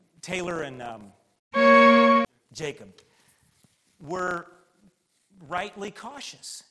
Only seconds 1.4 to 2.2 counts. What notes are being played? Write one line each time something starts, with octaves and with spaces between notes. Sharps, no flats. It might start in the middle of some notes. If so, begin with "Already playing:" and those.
A#3 C#5 C#6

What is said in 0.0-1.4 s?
Taylor and um,